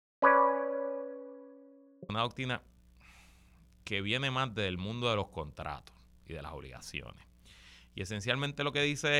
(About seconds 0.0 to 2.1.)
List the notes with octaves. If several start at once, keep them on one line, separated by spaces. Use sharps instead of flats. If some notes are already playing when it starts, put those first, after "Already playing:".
C#4 B4 C#5 D5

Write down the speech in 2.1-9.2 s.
una doctrina que viene más del mundo de los contratos y de las obligaciones. Y esencialmente lo que dice